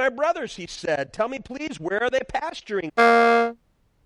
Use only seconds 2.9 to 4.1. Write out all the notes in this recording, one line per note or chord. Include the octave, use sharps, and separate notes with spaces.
A#3